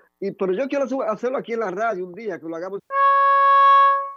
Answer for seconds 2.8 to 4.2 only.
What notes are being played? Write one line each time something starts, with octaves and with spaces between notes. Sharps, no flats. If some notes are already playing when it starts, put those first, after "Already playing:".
C#5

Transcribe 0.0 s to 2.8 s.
Y, pero yo quiero hacer- hacerlo aquí en la radio un día, que lo hagamos